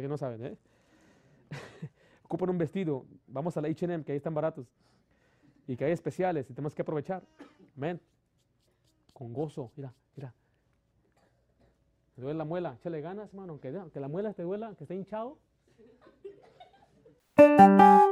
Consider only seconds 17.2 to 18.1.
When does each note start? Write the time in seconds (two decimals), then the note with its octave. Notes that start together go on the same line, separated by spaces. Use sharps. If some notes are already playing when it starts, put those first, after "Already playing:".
17.38 D4 D5
17.58 G3 G5
17.79 G4 G#5